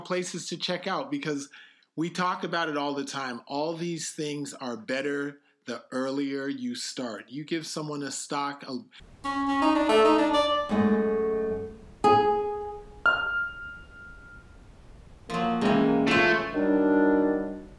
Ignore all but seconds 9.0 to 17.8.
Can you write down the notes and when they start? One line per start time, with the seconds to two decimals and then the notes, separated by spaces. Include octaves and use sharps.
9.24 C#4
9.48 C#4
9.62 D#4
9.75 D4
9.89 A3
10.05 D#4
10.18 D4
10.34 D5
10.69 F#2 G#3 A3 D#5
12.04 G#4
13.06 F6
15.30 F3 F#3 A#3
15.61 C3 E3 G#3 C#4
16.08 A3 C#4 F4 A4
16.53 D#3 F#3 G3 D4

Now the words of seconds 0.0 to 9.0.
places to check out because we talk about it all the time. All these things are better the earlier you start. You give someone a stock, a,